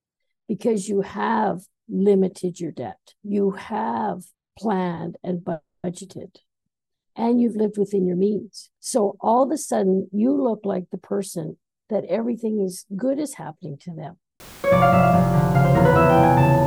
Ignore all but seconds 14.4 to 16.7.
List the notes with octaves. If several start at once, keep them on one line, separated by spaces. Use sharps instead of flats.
C#5
F1 D5
F5
F1 E5
F5
F1
D3
C#3 F5
C5
E2 A#4
B4
E2 E5
G5
F1
G#5
C#3 A5